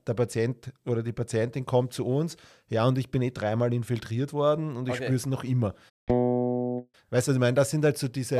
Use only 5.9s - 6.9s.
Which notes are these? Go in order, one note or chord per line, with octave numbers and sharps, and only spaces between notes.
B2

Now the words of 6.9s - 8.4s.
Weißt du, ich meine, das sind halt so diese.